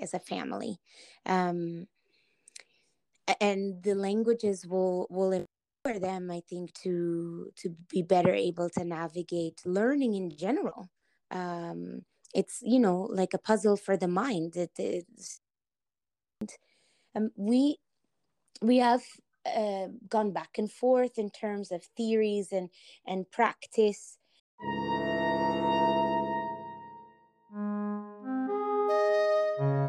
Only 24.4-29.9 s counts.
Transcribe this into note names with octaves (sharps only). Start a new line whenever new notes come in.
C#2 G#2 E3 A3 A#5
G#3
C4
G#4
D#5
C#3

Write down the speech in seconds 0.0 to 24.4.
as a family, um, and the languages will will empower them. I think to to be better able to navigate learning in general. Um, it's you know like a puzzle for the mind. It is. Um, we we have uh, gone back and forth in terms of theories and and practice.